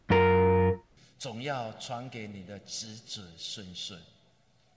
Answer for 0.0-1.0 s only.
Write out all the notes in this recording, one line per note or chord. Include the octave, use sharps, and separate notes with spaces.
F#2 F4 A#4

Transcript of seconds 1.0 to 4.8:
总要传给你的子子孙孙。